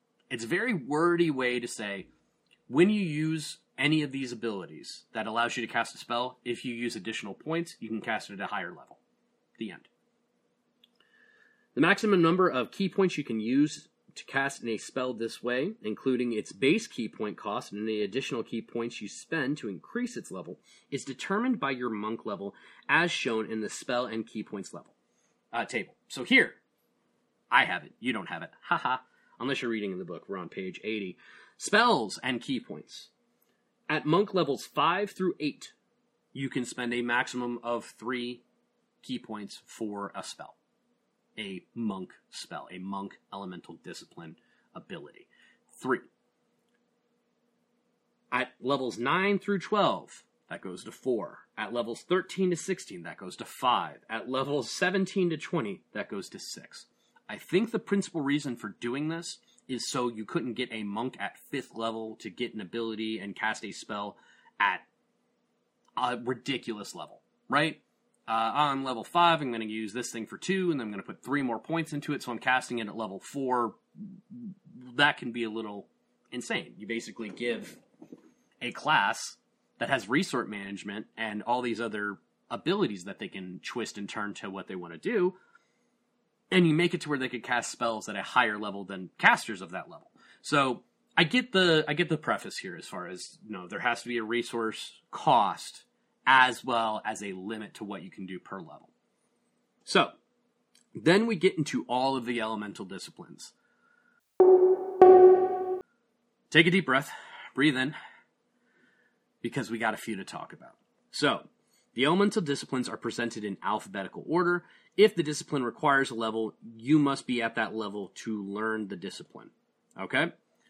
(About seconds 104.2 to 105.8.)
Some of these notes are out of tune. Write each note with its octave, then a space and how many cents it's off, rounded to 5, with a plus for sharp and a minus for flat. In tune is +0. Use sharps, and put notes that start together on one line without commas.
F#4 +10
F#4 +0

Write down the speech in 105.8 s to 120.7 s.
Take a deep breath, breathe in, because we got a few to talk about. So, the elemental disciplines are presented in alphabetical order. If the discipline requires a level, you must be at that level to learn the discipline. Okay?